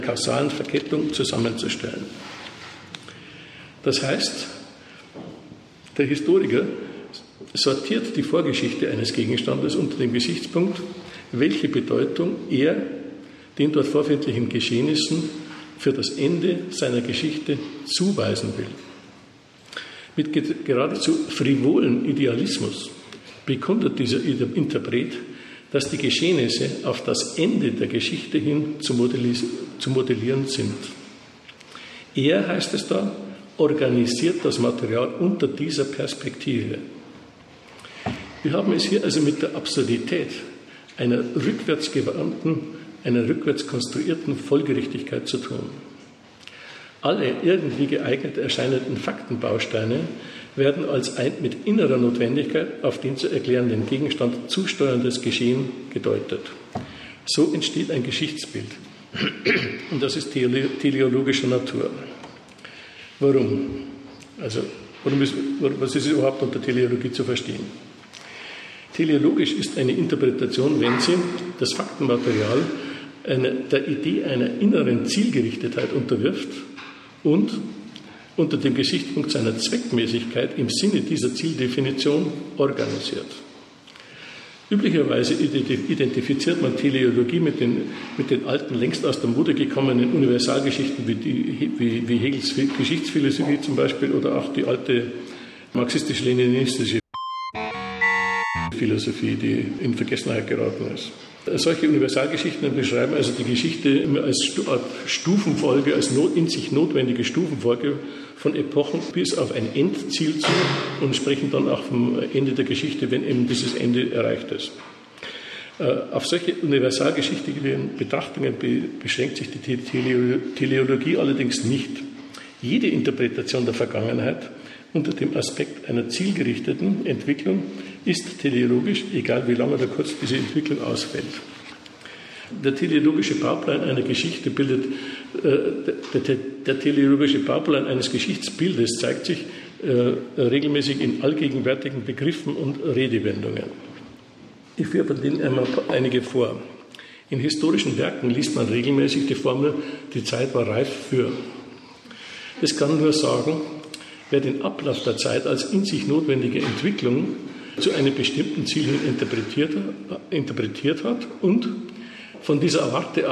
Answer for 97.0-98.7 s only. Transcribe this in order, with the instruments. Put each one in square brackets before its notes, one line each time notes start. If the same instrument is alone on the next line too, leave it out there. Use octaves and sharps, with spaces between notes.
[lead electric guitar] C6
[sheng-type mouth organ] A3 [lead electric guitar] E4 F#5
[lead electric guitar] A#4 F#5 [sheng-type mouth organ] C#6
[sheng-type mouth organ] A5 A#5 C#6 [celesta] B6
[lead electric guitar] E2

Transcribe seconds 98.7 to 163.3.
Philosophie, die in Vergessenheit geraten ist. Solche Universalgeschichten beschreiben also die Geschichte als Stufenfolge, als in sich notwendige Stufenfolge von Epochen bis auf ein Endziel zu und sprechen dann auch vom Ende der Geschichte, wenn eben dieses Ende erreicht ist. Äh, auf solche universalgeschichtlichen Betrachtungen beschränkt sich die Teleologie allerdings nicht. Jede Interpretation der Vergangenheit unter dem Aspekt einer zielgerichteten Entwicklung ist teleologisch, egal wie lange oder kurz diese Entwicklung ausfällt. Der teleologische Bauplan einer Geschichte bildet, äh, der, der, teleologische Bauplan eines Geschichtsbildes zeigt sich äh, regelmäßig in allgegenwärtigen Begriffen und Redewendungen. Ich führe von denen einmal einige vor. In historischen Werken liest man regelmäßig die Formel, die Zeit war reif für. Es kann nur sagen, wer den Ablauf der Zeit als in sich notwendige Entwicklung zu einem bestimmten Ziel hin interpretiert, interpretiert hat und von dieser Warte